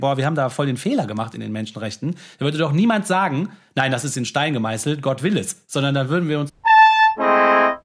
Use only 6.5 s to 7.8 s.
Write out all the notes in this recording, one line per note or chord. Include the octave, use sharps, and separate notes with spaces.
A5
G#3 A3 C4 E4 G#4 D#5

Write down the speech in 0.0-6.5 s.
boah, wir haben da voll den Fehler gemacht in den Menschenrechten, dann würde doch niemand sagen, nein, das ist in Stein gemeißelt, Gott will es, sondern dann würden wir uns